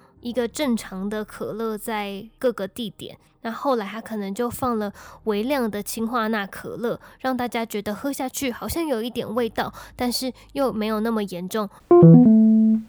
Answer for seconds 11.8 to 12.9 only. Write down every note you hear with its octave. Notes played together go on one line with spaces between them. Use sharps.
F4
E3
B3
A3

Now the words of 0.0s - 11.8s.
一个正常的可乐在各个地点，那后来他可能就放了微量的氢化钠可乐，让大家觉得喝下去好像有一点味道，但是又没有那么严重。